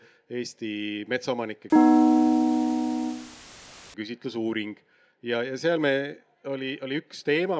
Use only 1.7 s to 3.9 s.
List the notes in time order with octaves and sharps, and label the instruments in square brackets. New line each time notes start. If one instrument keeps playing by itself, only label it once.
[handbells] B3 D#4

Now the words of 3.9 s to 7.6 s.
küsitlusuuring ja, ja seal me, oli, oli üks teema,